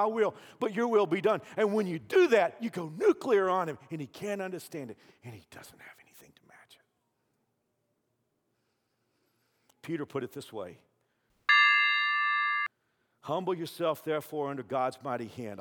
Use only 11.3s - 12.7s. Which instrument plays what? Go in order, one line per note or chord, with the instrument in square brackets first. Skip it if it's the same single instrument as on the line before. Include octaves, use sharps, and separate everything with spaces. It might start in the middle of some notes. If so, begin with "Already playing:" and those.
[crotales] D6 G#6 A6 C7 F7